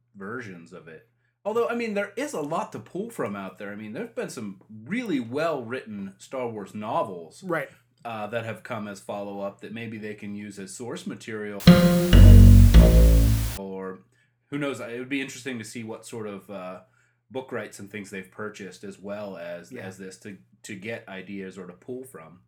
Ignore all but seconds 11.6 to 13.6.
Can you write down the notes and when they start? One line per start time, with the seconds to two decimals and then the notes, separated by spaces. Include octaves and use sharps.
11.67 F3
12.13 F#1
12.74 A1